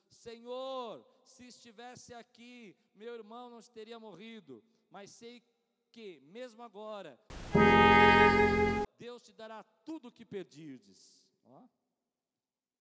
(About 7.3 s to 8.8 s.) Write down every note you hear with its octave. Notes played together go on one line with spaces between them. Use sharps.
F1 D#4 G#4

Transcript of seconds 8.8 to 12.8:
Deus te dará tudo o que pedirdes. Ó.